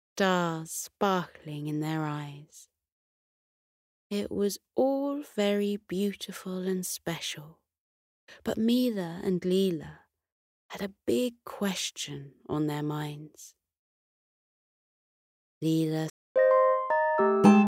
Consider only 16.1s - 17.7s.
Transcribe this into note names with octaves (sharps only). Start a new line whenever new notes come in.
C5 D#5 A#6
C6
D#5 A#5 A6
A3 G4 E6
G#3 G5 A5